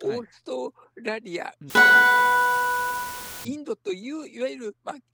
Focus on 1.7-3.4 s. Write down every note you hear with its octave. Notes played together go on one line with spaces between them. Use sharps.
B4 F#5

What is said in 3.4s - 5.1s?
インドといういわゆる、まあ、